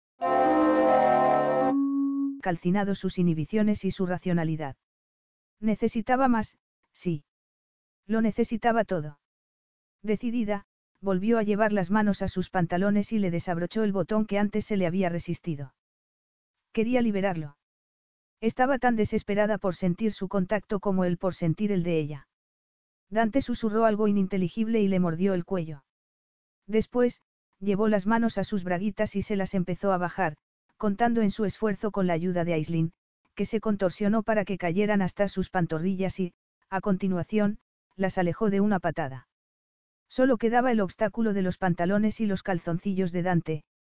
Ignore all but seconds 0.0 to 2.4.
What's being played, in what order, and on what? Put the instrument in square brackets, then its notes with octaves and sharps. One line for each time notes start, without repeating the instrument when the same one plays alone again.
[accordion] D2 C4 [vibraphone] F5
[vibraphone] D#4
D#5 F#5
C#4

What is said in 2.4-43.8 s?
calcinado sus inhibiciones y su racionalidad. Necesitaba más, sí. Lo necesitaba todo. Decidida, volvió a llevar las manos a sus pantalones y le desabrochó el botón que antes se le había resistido. Quería liberarlo. Estaba tan desesperada por sentir su contacto como él por sentir el de ella. Dante susurró algo ininteligible y le mordió el cuello. Después, llevó las manos a sus braguitas y se las empezó a bajar, contando en su esfuerzo con la ayuda de Aislin, que se contorsionó para que cayeran hasta sus pantorrillas y, a continuación, las alejó de una patada. Solo quedaba el obstáculo de los pantalones y los calzoncillos de Dante,